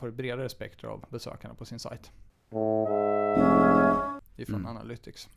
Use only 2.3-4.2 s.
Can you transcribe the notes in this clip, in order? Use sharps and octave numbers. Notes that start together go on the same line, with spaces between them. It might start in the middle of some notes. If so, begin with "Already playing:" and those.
A2
G#2 E5
F1 C#4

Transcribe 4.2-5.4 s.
ifrån mm. Analytics.